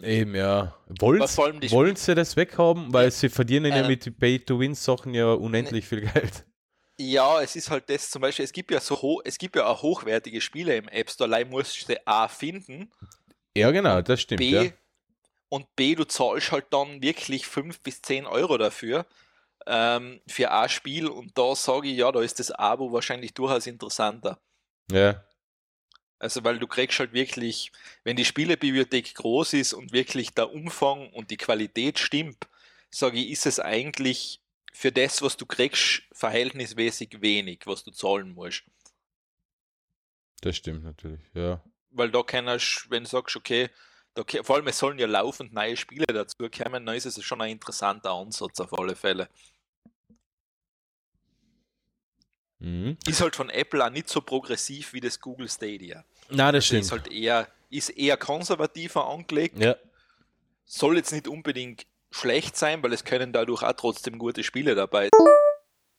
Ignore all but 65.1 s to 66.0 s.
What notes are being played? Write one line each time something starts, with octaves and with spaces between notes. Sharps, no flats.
A4
E4
D5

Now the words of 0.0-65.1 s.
Eben, ja. Die wollen sie das weghaben? Weil Ja. sie verdienen ja Ähm, mit Pay-to-Win-Sachen ja unendlich viel Geld. Ja, es ist halt das zum Beispiel, es gibt ja so es gibt ja auch hochwertige Spiele im App Store, allein musst du A finden, Ja, genau, das stimmt, B ja. und B, du zahlst halt dann wirklich 5 bis 10 Euro dafür ähm, für ein Spiel und da sage ich, ja, da ist das Abo wahrscheinlich durchaus interessanter. Ja, Also weil du kriegst halt wirklich, wenn die Spielebibliothek groß ist und wirklich der Umfang und die Qualität stimmt, sage ich, ist es eigentlich für das, was du kriegst, verhältnismäßig wenig, was du zahlen musst. das stimmt natürlich, ja. Weil da kannst, wenn du sagst, okay, da, vor allem es sollen ja laufend neue Spiele dazu kommen, dann ist es schon ein interessanter Ansatz auf alle Fälle. Mhm. Ist halt von Apple auch nicht so progressiv wie das Google Stadia. Na, das Das stimmt. ist halt eher, ist eher konservativer angelegt. ja, soll jetzt nicht unbedingt schlecht sein, weil es können dadurch auch trotzdem gute Spiele dabei